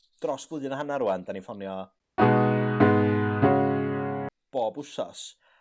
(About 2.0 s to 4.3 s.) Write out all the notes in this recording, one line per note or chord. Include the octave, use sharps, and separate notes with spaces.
B2 G#3 B3 D#4 F#4
G#2 G#3 B3
C#3 G#3 C#4 F#4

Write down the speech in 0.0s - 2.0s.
dros flwyddyn a hanner rwan, da ni'n ffonio